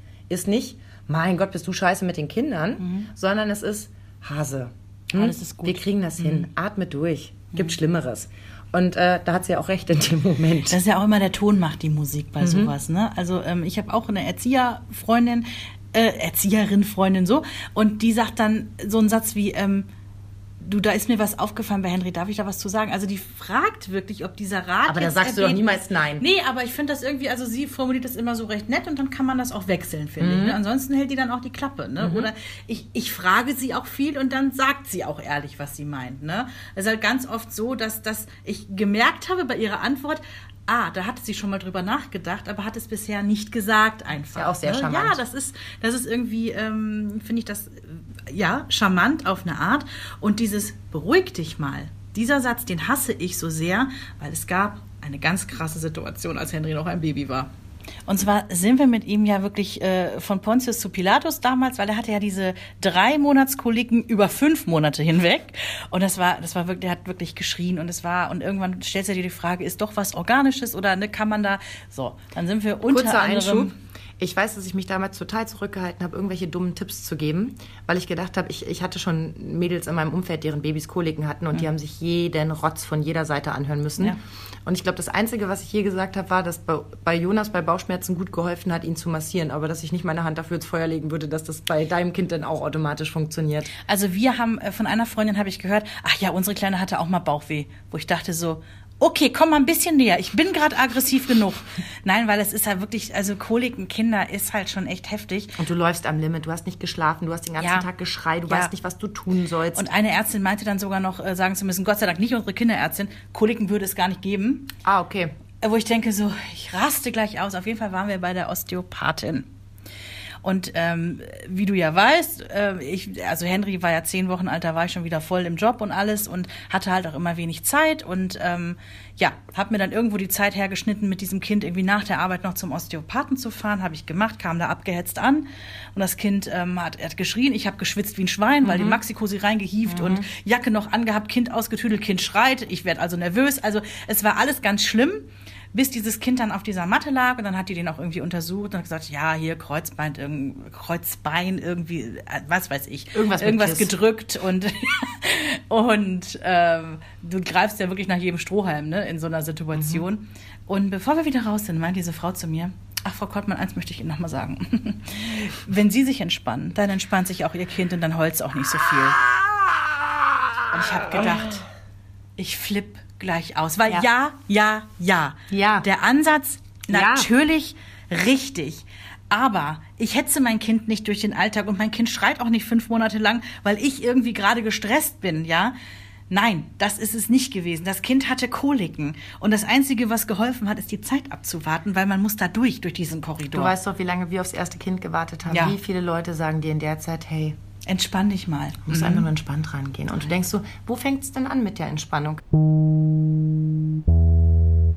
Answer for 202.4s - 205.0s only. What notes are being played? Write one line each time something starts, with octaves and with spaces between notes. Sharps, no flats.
D#3
E2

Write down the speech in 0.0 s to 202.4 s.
ist nicht, mein Gott, bist du scheiße mit den Kindern, sondern es ist Hase. hm? Alles ist gut. Wir kriegen das hin. Atme durch. Gibt Schlimmeres. Und äh, da hat sie auch recht in dem Moment. Das ist ja auch immer der Ton macht die Musik bei sowas, ne? Also ähm, ich habe auch eine Erzieherfreundin, äh, Erzieherin, Freundin so, und die sagt dann so einen Satz wie, ähm, du, da ist mir was aufgefallen bei Henry, darf ich da was zu sagen? Also die fragt wirklich, ob dieser Rat. Aber da sagst du doch niemals nein. Nee, aber ich finde das irgendwie, also sie formuliert das immer so recht nett und dann kann man das auch wechseln, finde ich. Ne? Ansonsten hält die dann auch die Klappe. Ne? Oder ich, ich frage sie auch viel und dann sagt sie auch ehrlich, was sie meint. Ne? Es ist halt ganz oft so, dass, dass ich gemerkt habe bei ihrer Antwort, ah, da hatte sie schon mal drüber nachgedacht, aber hat es bisher nicht gesagt einfach. Ja, auch sehr ne? charmant. Ja, das ist, das ist irgendwie, ähm, finde ich das, ja, charmant auf eine Art. Und dieses beruhig dich mal, dieser Satz, den hasse ich so sehr, weil es gab eine ganz krasse Situation, als Henry noch ein Baby war. Und zwar sind wir mit ihm ja wirklich äh, von Pontius zu Pilatus damals, weil er hatte ja diese drei Monatskoliken über fünf Monate hinweg. Und das war, das war wirklich, er hat wirklich geschrien und es war, und irgendwann stellst du dir die Frage, ist doch was Organisches oder ne, kann man da, so, dann sind wir unter Kurzer anderem. Einschub. Ich weiß, dass ich mich damals total zurückgehalten habe, irgendwelche dummen Tipps zu geben, weil ich gedacht habe, ich, ich hatte schon Mädels in meinem Umfeld, deren Babys Koliken hatten und die haben sich jeden Rotz von jeder Seite anhören müssen. Ja. Und ich glaube, das Einzige, was ich je gesagt habe, war, dass bei, bei Jonas bei Bauchschmerzen gut geholfen hat, ihn zu massieren, aber dass ich nicht meine Hand dafür ins Feuer legen würde, dass das bei deinem Kind dann auch automatisch funktioniert. Also wir haben, äh, von einer Freundin habe ich gehört, ach ja, unsere Kleine hatte auch mal Bauchweh, wo ich dachte so, okay, komm mal ein bisschen näher, ich bin gerade aggressiv genug. Nein, weil es ist halt wirklich, also Koliken Kinder ist halt schon echt heftig. Und du läufst am Limit, du hast nicht geschlafen, du hast den ganzen Ja. Tag geschreit, du Ja. weißt nicht, was du tun sollst. Und eine Ärztin meinte dann sogar noch, äh, sagen zu müssen, Gott sei Dank nicht unsere Kinderärztin, Koliken würde es gar nicht geben. ah, okay. Wo ich denke so, ich raste gleich aus. Auf jeden Fall waren wir bei der Osteopathin. Und ähm, wie du ja weißt, äh, ich, also Henry war ja zehn Wochen alt, da war ich schon wieder voll im Job und alles und hatte halt auch immer wenig Zeit und ähm, ja, habe mir dann irgendwo die Zeit hergeschnitten, mit diesem Kind irgendwie nach der Arbeit noch zum Osteopathen zu fahren. Habe ich gemacht, kam da abgehetzt an und das Kind ähm, hat, hat geschrien. Ich habe geschwitzt wie ein Schwein, weil die Maxi-Cosi reingehieft und Jacke noch angehabt, Kind ausgetüdelt, Kind schreit. Ich werde also nervös. Also es war alles ganz schlimm bis dieses Kind dann auf dieser Matte lag und dann hat die den auch irgendwie untersucht und hat gesagt, ja, hier Kreuzbein, irgend, Kreuzbein irgendwie, äh, was weiß ich, Irgendwas irgendwas gedrückt und und ähm, du greifst ja wirklich nach jedem Strohhalm ne, in so einer Situation. Mhm. Und bevor wir wieder raus sind, meint diese Frau zu mir, ach Frau Kottmann, eins möchte ich Ihnen nochmal sagen. Wenn Sie sich entspannen, dann entspannt sich auch Ihr Kind und dann heult auch nicht so viel. Und ich habe gedacht, ich flipp gleich aus. Weil Ja. ja, ja, ja. Ja. Der Ansatz Ja. natürlich richtig. Aber ich hetze mein Kind nicht durch den Alltag und mein Kind schreit auch nicht fünf Monate lang, weil ich irgendwie gerade gestresst bin, ja. Nein, das ist es nicht gewesen. Das Kind hatte Koliken. Und das Einzige, was geholfen hat, ist die Zeit abzuwarten, weil man muss da durch, durch diesen Korridor. Du weißt doch, wie lange wir aufs erste Kind gewartet haben. Ja. Wie viele Leute sagen dir in der Zeit, hey, Entspann dich mal. du musst einfach nur entspannt rangehen. Und du denkst so, wo fängt es denn an mit der Entspannung?